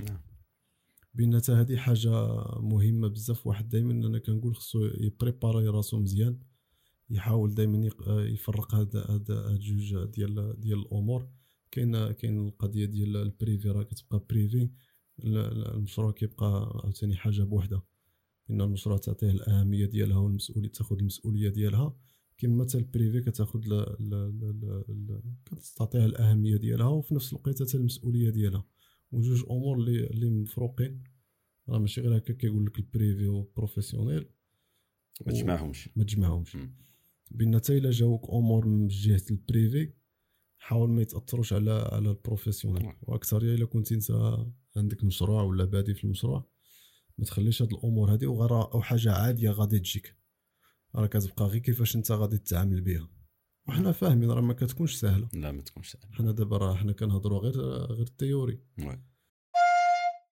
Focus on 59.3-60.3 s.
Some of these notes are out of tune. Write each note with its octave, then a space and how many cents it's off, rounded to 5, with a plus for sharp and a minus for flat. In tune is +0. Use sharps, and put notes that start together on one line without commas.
F5 +15